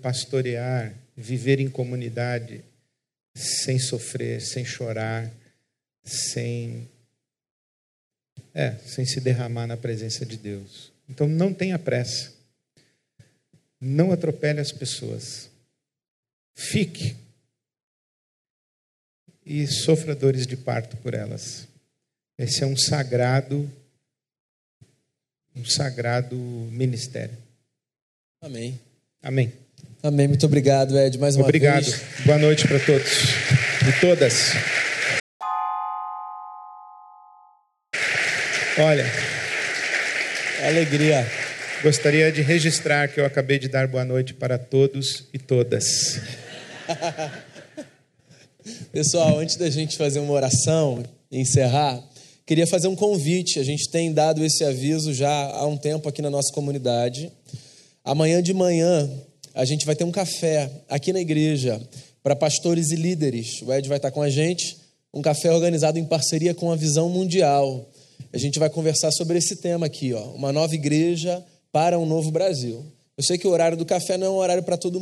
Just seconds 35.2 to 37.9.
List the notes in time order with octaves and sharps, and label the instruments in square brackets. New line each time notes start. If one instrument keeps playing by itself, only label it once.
[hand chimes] F#5 G#5 A5 C6 D#6